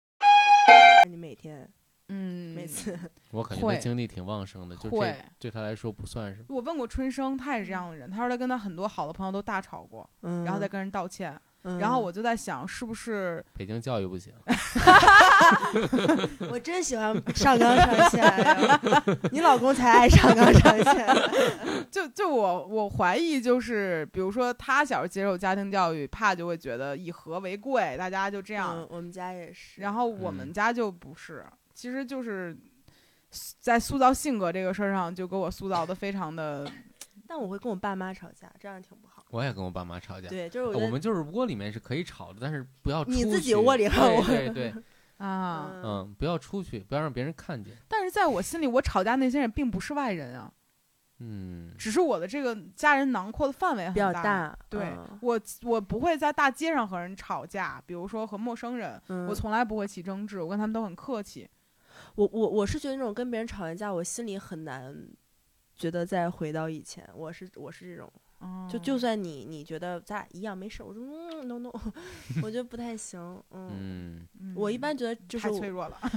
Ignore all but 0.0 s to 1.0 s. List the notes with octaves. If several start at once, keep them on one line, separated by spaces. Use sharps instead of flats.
G#5
F5 G5 G#5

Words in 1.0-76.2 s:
你每天嗯，每次我感觉会他精力挺旺盛的，就对他来说不算什么。我问过春生，他也是这样的人。他说他跟他很多好的朋友都大吵过，嗯，然后再跟人道歉。嗯，然后我就在想，是不是北京教育不行，我真喜欢上纲上线，你老公才爱上纲上线。就就我我怀疑，就是比如说他小时候接受家庭教育，怕就会觉得以和为贵，大家就这这样。我们家也是。然后我们嗯家就不是，其实就是在塑造性格这个事儿上，就给我塑造的非常的。但我会跟我爸妈吵架，这样挺不好。我也跟我爸妈吵架。对，就是我呃我们就是窝里面是可以吵的，但是不要出你自己窝里和我对对对，啊！嗯嗯，不要出去，不要让别人看见。但是在我心里，我吵架那些人并不是外人啊，嗯，只是我的这个家人囊括的范围很比较大。大。对嗯我，我不会在大街上和人吵架，比如说和陌生人，嗯我从来不会起争执，我跟他们都很客气。我我我是觉得那种跟别人吵完架，我心里很难觉得再回到以前。我是我是这种，哦就就算你你觉得咱俩一样没事，我说嗯 no no，我觉得不太行。嗯，我一般觉得就 是太脆弱了，